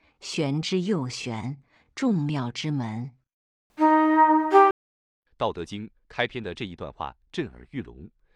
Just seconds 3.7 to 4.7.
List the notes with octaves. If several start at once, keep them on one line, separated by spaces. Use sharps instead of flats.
D#4
G4